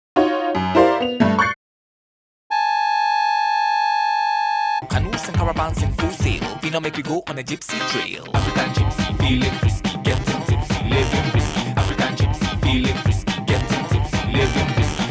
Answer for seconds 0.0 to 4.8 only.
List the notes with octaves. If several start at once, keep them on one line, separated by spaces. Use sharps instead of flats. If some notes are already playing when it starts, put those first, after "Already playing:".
D#4 F4 F#4 C#5
F#2
E4 G4 A#4 C5 D5 F5
B3 F7
G2 A3
C#6 F#6 G6 A6 C7 C#7
G#5 A5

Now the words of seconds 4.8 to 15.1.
Canoes and caravans in full sail. Not make we go on a gypsy trail. African gypsy, feeling risky, getting tipsy, living risky. African gypsy, feeling risky, getting tipsy, living risky.